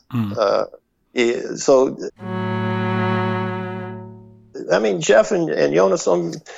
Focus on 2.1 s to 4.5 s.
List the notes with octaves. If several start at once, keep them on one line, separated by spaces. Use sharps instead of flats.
A2 F#3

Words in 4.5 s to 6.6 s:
I mean, Jeff och Jonas de